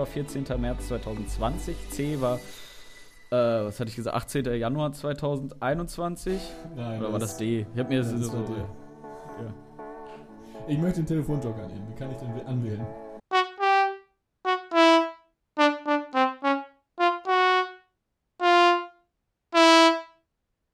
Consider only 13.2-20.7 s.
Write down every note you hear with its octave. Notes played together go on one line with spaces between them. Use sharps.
F#4
G4
F#4
E4
D4
D4
C4
C#4
F4
F#4
F4
E4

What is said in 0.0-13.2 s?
14. März 2020, C war, äh, was hatte ich gesagt, 18. Januar 2021 Nein, oder war das D? Ich habe mir das, das so, D. Ich möchte den Telefonjoker nehmen. Wie kann ich den anwählen?